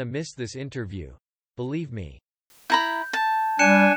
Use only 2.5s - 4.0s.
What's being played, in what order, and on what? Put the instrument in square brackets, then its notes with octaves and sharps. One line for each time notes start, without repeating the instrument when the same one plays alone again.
[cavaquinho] E4 A#5 B5 [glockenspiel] G6
[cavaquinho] A5
[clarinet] G3 [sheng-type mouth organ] D4 G#5 [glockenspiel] F#6 C#7 E7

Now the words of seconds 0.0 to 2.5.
miss this interview. Believe me.